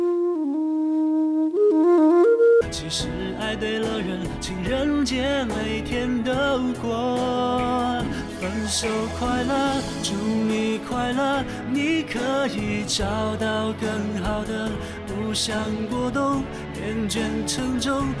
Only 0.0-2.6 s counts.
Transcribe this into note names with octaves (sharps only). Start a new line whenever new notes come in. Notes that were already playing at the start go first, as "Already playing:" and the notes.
Already playing: F4
D#4
C#4
D#4
F4
G#4
D#4
F4
D#4
F4
A#4
A#4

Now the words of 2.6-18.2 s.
其实爱对了人，情人节每天都过。分手快乐，祝你快乐，你可以找到更好的。不想过冬，厌倦沉重，